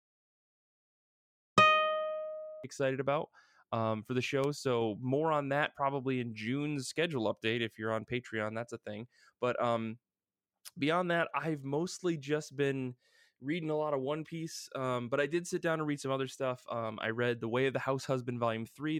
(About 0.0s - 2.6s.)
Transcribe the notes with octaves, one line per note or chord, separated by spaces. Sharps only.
D#5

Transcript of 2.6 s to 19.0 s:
excited about um, for the show. So more on that probably in June's schedule update. If you're on Patreon, that's a thing. But um, beyond that, I've mostly just been reading a lot of One Piece. Um, but I did sit down and read some other stuff. Um, I read The Way of the House Husband Volume Three.